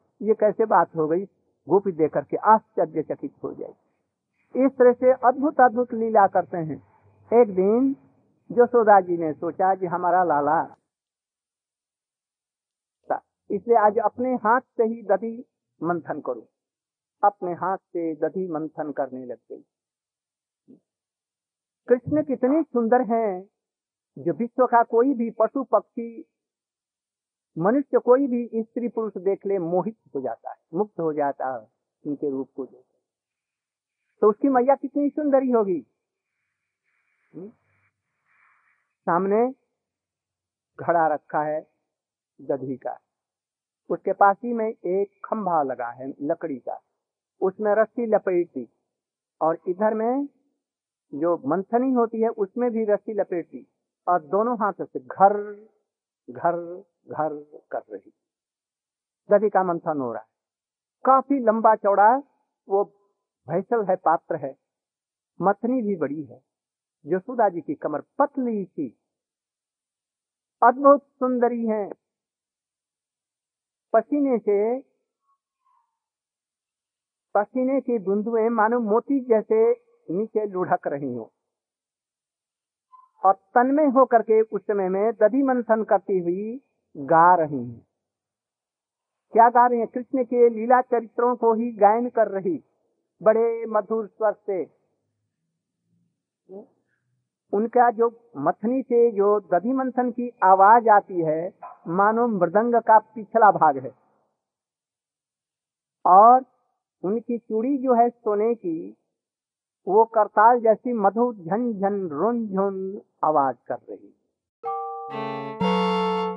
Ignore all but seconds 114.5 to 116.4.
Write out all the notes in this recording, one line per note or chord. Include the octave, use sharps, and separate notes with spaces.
A#4 G5 D6
C#3 A3
F#3 A4 B4 F5 A#5 C#6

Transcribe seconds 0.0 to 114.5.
ये कैसे बात हो गई? गोपी देख करके आश्चर्यचकित हो जाए। इस तरह से अद्भुत अद्भुत लीला करते हैं। एक दिन जसोदा जी ने सोचा कि हमारा लाला, इसलिए आज अपने हाथ से ही दधी मंथन करूँ। अपने हाथ से दधी मंथन करने लग गई। कृष्ण कितने सुंदर हैं। जो विश्व का कोई भी पशु पक्षी, मनुष्य कोई भी स्त्री पुरुष देख ले, मोहित हो जाता है, मुक्त हो जाता है उनके रूप को देख तो उसकी मैया कितनी सुंदरी होगी। हम्म? सामने घड़ा रखा है दधी का। उसके पास ही में एक खंभा लगा है, लकड़ी का। उसमें रस्सी लपेटी और इधर में जो मंथनी होती है, उसमें भी रस्सी लपेटी और दोनों हाथों से घर घर घर कर रही। दधी का मंथन हो रहा है। काफ़ी लंबा चौड़ा, वो भैसल है, पात्र है। मथनी भी बड़ी है। यशोदा जी की कमर पतली सी। अद्भुत सुंदरी है। पसीने से, पसीने की बूंदुएँ मानो मोती जैसे नीचे लुढ़क रही हो। और तन्मय होकर के उस समय में दधि मंथन करती हुई गा रही हैं। क्या गा रही हैं? कृष्ण के लीला चरित्रों को ही गायन कर रही बड़े मधुर स्वर से। उनका जो मथनी से जो दधि मंथन की आवाज़ आती है, मानो मृदंग का पिछला भाग है। और उनकी चूड़ी जो है सोने की वो करताल जैसी मधुर झन रुन झुन आवाज़ कर रही।